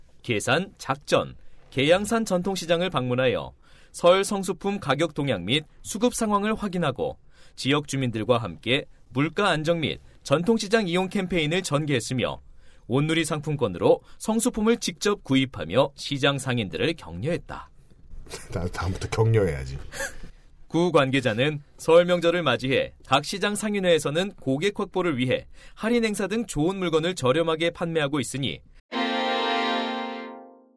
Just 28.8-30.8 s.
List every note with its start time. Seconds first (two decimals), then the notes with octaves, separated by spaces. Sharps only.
28.92 A#3 C4 D#4 F4 G4 A4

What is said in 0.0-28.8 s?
계산, 작전, 계양산 전통시장을 방문하여 설 성수품 가격 동향 및 수급 상황을 확인하고 지역 주민들과 함께 물가 안정 및 전통시장 이용 캠페인을 전개했으며 온누리 상품권으로 성수품을 직접 구입하며 시장 상인들을 격려했다. 나 다음부터 격려해야지. 구 관계자는 설 명절을 맞이해 각 시장 상인회에서는 고객 확보를 위해 할인 행사 등 좋은 물건을 저렴하게 판매하고 있으니